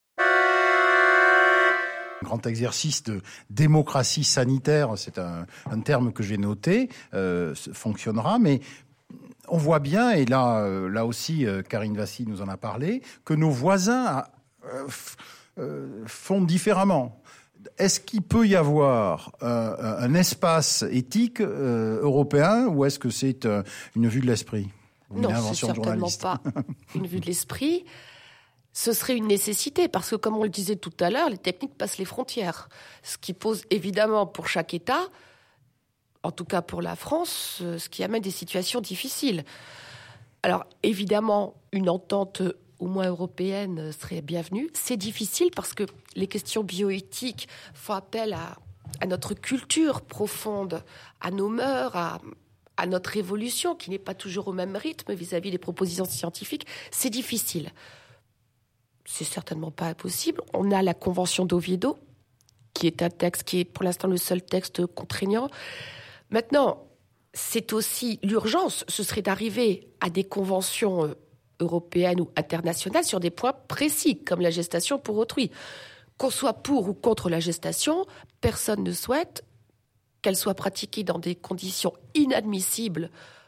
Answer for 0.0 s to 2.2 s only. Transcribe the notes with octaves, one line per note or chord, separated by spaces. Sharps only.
F4 F#4 C5 D5 E5 F#5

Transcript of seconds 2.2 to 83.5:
grand exercice de démocratie sanitaire, c'est un, un terme que j'ai noté, euh, fonctionnera. Mais on voit bien, et là, euh, là aussi, euh, Karine Vassy nous en a parlé, que nos voisins euh, font différemment. Est-ce qu'il peut y avoir un espace éthique européen ou est-ce que c'est une vue de l'esprit Non, c'est certainement pas une vue de l'esprit. Ce serait une nécessité parce que, comme on le disait tout à l'heure, les techniques passent les frontières, ce qui pose évidemment pour chaque État en tout cas pour la France, ce qui amène des situations difficiles. Alors évidemment, une entente au moins européenne serait bienvenue. C'est difficile parce que les questions bioéthiques font appel à, notre culture profonde, à nos mœurs, à, notre évolution, qui n'est pas toujours au même rythme vis-à-vis des propositions scientifiques, c'est difficile. C'est certainement pas impossible. On a la Convention d'Oviedo, qui est un texte qui est pour l'instant le seul texte contraignant. Maintenant, c'est aussi l'urgence, ce serait d'arriver à des conventions euh, européennes ou internationales sur des points précis, comme la gestation pour autrui. Qu'on soit pour ou contre la gestation, personne ne souhaite qu'elle soit pratiquée dans des conditions inadmissibles